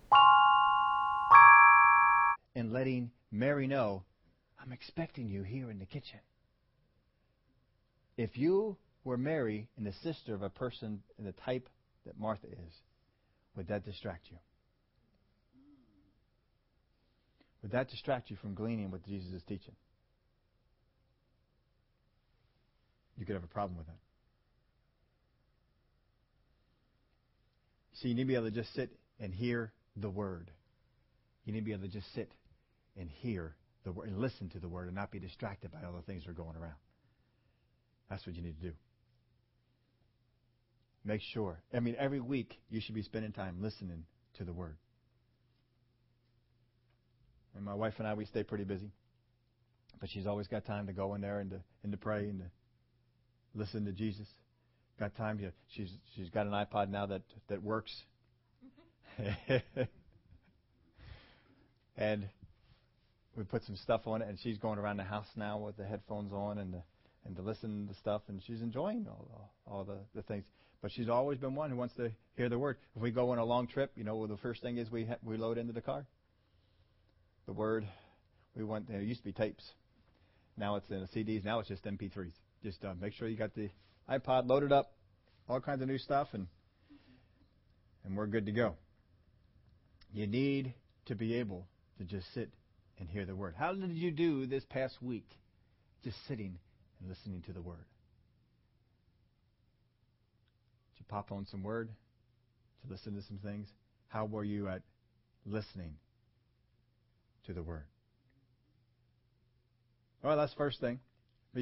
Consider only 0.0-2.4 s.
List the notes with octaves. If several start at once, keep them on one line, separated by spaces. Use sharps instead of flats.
G#5 C6 C#6 F6 F7
A#5 C#6 D6 E6 G#6 D7